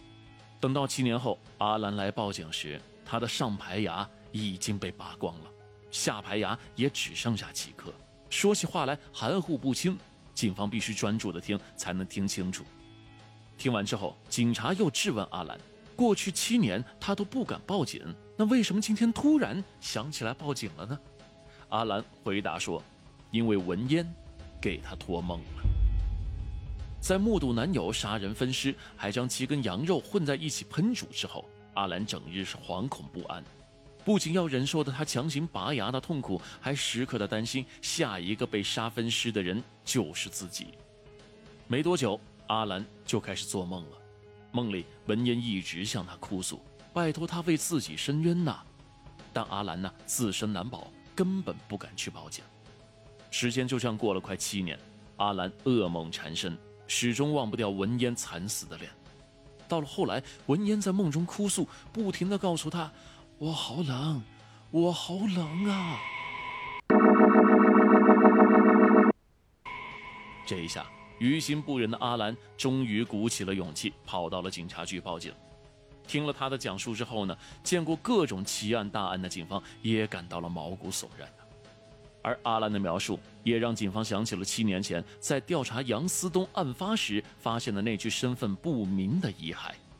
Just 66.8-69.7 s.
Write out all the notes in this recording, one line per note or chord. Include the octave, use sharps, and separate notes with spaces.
G#3 A3 B3 D#4 F#4 A4